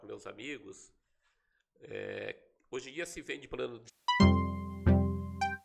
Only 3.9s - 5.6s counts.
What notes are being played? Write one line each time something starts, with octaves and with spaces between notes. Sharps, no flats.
B5
F2 C3 G3 C6
F2 C3 G3
G5